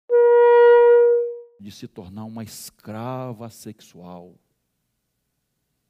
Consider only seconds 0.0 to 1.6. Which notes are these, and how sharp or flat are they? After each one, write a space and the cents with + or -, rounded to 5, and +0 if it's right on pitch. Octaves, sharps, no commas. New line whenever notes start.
A#4 +40